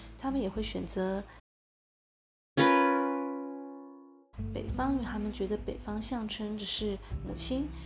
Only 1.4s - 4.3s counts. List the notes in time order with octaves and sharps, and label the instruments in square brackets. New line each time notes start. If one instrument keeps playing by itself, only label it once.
[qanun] C#4 F4 A#4 B4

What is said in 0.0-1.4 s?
他们也会选择